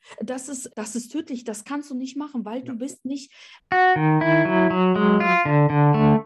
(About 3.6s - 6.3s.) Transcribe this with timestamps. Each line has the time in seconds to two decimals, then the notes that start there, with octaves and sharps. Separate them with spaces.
3.72 F#4
3.96 D#3
4.21 E4
4.45 F#3
4.70 F#3
4.96 G#3
5.20 F4
5.45 D3
5.70 D3
5.94 A3